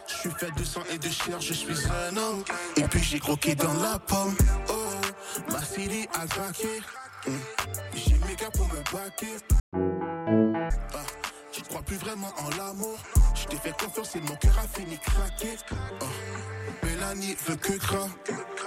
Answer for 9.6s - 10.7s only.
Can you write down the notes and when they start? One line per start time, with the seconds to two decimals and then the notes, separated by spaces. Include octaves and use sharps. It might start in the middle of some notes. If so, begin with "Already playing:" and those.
9.73 F#2 E3
10.01 E3
10.27 A2 E4
10.54 E3